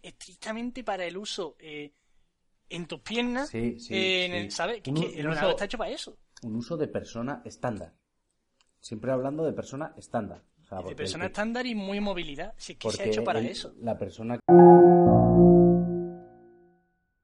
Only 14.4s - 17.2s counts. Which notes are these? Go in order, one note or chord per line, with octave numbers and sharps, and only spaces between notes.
F3 F#5
G#5
F#5
F3
A#1
F3